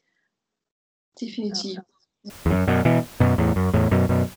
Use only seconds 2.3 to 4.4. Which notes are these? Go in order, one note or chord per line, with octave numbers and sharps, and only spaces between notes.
E2
F#2
F#2 B2
B2 E3
F#2 B2
E2 A2
F#2
E2 A2
F#2 B2
F#2 B2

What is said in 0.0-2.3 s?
Definitiv, ja.